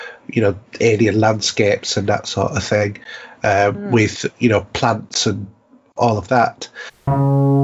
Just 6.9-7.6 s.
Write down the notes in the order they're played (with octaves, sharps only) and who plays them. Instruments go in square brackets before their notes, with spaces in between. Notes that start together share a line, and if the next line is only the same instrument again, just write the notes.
[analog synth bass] C#3